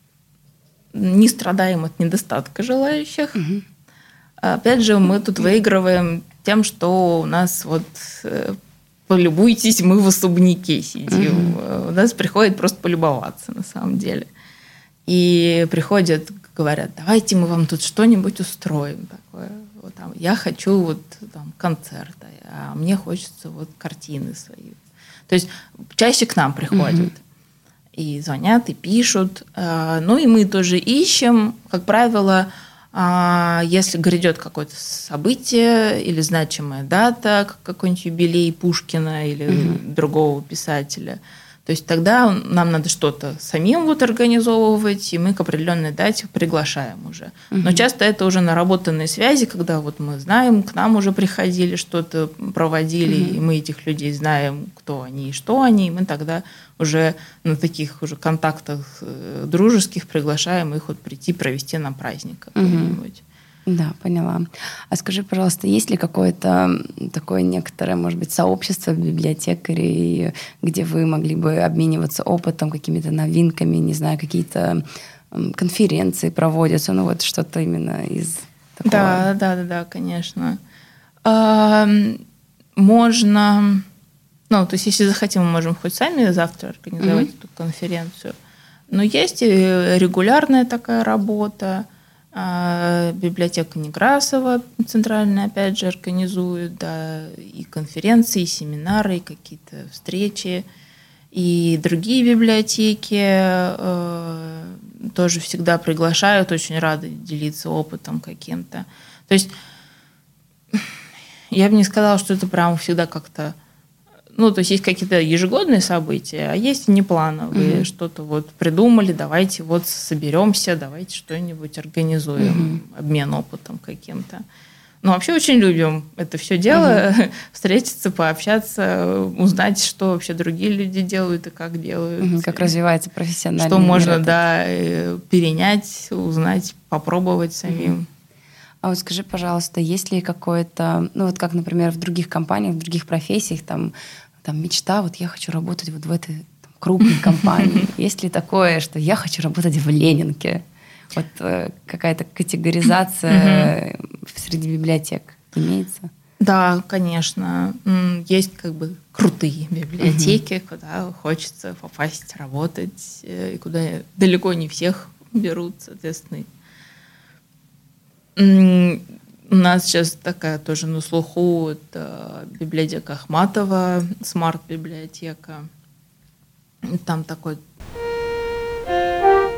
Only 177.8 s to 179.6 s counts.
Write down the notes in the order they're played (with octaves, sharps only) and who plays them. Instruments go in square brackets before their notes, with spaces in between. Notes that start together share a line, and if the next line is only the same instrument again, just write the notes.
[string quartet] A#4
F4 C5
[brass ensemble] G4 [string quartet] A#4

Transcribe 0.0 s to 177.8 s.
не страдаем от недостатка желающих. Угу. Опять же, мы тут выигрываем тем, что у нас вот э, полюбуйтесь, мы в особняке сидим. Mm-hmm. У нас приходит просто полюбоваться на самом деле. И приходят, говорят, давайте мы вам тут что-нибудь устроим такое. Вот там, я хочу вот там концерта, а мне хочется вот картины свои. То есть чаще к нам приходят. Mm-hmm. И звонят, и пишут. А, ну и мы тоже ищем, как правило, если грядет какое-то событие или значимая дата, какой-нибудь юбилей Пушкина или угу. другого писателя, То есть тогда нам надо что-то самим вот организовывать, и мы к определенной дате приглашаем уже. Угу. Но часто это уже наработанные связи, когда вот мы знаем, к нам уже приходили, что-то проводили, угу. и мы этих людей знаем, кто они и что они, и мы тогда уже на таких уже контактах э, дружеских приглашаем их вот прийти провести нам праздник какой-нибудь. Угу. Да, поняла. А скажи, пожалуйста, есть ли какое-то такое некоторое, может быть, сообщество библиотекарей, где вы могли бы обмениваться опытом, какими-то новинками, не знаю, какие-то конференции проводятся, ну вот что-то именно из такого? Да, да, да, да, конечно. Можно, ну, то есть если захотим, мы можем хоть сами завтра организовать mm-hmm. эту конференцию. Но есть регулярная такая работа. А, библиотека Некрасова центральная, опять же, организует да, и конференции, и семинары, и какие-то встречи. И другие библиотеки э, тоже всегда приглашают, очень рады делиться опытом каким-то. То есть я бы не сказала, что это прям всегда как-то ну, то есть есть какие-то ежегодные события, а есть неплановые, угу. что-то вот придумали, давайте вот соберемся, давайте что-нибудь организуем, угу. обмен опытом каким-то. Ну, вообще очень любим это все дело, угу. встретиться, пообщаться, узнать, что вообще другие люди делают и как делают. Угу, как развивается профессионально. Что можно, да, э, перенять, узнать, попробовать самим. Угу. А вот скажи, пожалуйста, есть ли какое-то, ну вот как, например, в других компаниях, в других профессиях, там там мечта, вот я хочу работать вот в этой там, крупной компании. Есть ли такое, что я хочу работать в Ленинке? Вот э, какая-то категоризация среди библиотек имеется? Да, конечно. Есть как бы крутые библиотеки, куда хочется попасть, работать, э, и куда далеко не всех берут, соответственно. У нас сейчас такая тоже на слуху это библиотека Ахматова, смарт-библиотека. Там такой